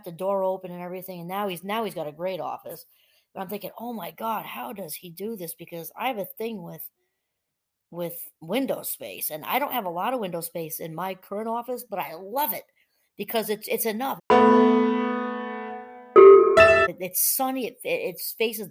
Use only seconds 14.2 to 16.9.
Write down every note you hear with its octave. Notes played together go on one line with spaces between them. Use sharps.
A3 B3 B5
G4 A4
E5 A6 E7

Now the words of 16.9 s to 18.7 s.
It, it's sunny. It, it faces